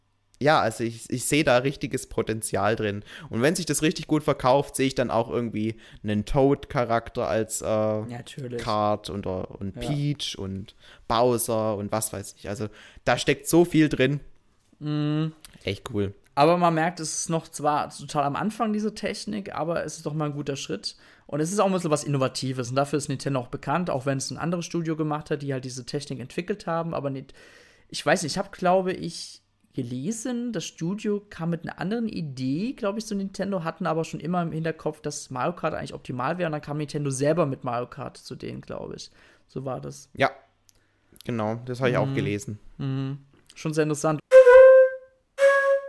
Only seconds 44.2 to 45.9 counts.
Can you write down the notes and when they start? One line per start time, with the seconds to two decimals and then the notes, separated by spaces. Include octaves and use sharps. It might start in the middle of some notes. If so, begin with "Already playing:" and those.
44.32 C5
44.45 B4
44.53 C5
45.39 C#5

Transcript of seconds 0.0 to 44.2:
ja, also ich, ich sehe da richtiges Potenzial drin. Und wenn sich das richtig gut verkauft, sehe ich dann auch irgendwie einen Toad-Charakter als äh, Natürlich. Kart und, und Ja. Peach und Bowser und was weiß ich. Also da steckt so viel drin. Mhm. Echt cool. Aber man merkt, es ist noch zwar total am Anfang diese Technik, aber es ist doch mal ein guter Schritt. Und es ist auch ein bisschen was Innovatives. Und dafür ist Nintendo auch bekannt, auch wenn es ein anderes Studio gemacht hat, die halt diese Technik entwickelt haben. Aber nicht, ich weiß nicht, ich habe, glaube ich, gelesen, das Studio kam mit einer anderen Idee, glaube ich, zu Nintendo, hatten aber schon immer im Hinterkopf, dass Mario Kart eigentlich optimal wäre. Und dann kam Nintendo selber mit Mario Kart zu denen, glaube ich. So war das. Ja, genau, das habe ich mhm. auch gelesen. Mhm schon sehr interessant.